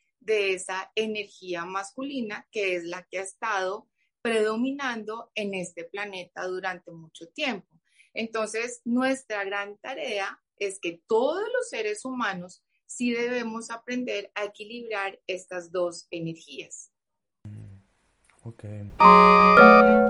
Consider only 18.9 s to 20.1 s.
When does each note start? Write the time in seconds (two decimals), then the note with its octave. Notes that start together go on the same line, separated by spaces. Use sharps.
19.00 F#3 G#4 D#5 A#5 C6 D6
19.57 A3 B4 C#5 F#5 F6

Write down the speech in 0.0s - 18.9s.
de esa energía masculina que es la que ha estado predominando en este planeta durante mucho tiempo. Entonces, nuestra gran tarea es que todos los seres humanos sí debemos aprender a equilibrar estas dos energías. Ok,